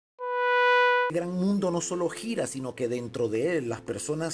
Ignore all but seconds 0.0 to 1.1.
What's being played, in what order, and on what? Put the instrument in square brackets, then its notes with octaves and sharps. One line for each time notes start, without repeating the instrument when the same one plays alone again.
[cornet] B4